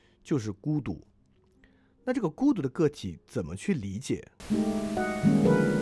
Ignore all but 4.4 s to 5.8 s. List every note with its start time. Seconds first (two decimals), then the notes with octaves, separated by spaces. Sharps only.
4.50 G#3 A3 D#4 G4
4.97 F#4 D#5 F#5
5.23 D#3 G3 G#3 A#3 C#4
5.44 D3 F3 G#4 A#4 B4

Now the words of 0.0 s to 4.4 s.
就是孤独。那这个孤独的个体怎么去理解？